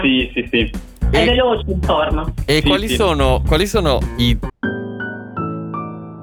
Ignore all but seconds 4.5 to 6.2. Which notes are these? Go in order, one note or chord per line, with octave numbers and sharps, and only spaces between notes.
A2 G3 B3 G6
F#6
A2 E3 A3 C#4 E6
D6